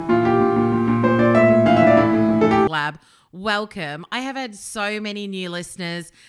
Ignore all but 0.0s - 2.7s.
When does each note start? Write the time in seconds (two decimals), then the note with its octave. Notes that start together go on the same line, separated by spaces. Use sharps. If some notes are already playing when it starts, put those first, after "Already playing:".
Already playing: E3
0.09 A#2 F4
0.25 A#2 G4
0.40 A#2
0.56 A#2
0.72 A#2
0.88 A#2
1.03 A#2 C5
1.19 A#2 D5
1.34 A2 E5
1.50 A2
1.66 E3 F5
1.77 E5
1.82 E3 D5
1.97 A2 E4
2.13 A2
2.29 E3
2.41 E3 A4
2.51 G4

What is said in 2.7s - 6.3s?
Lab, welcome. I have had so many new listeners.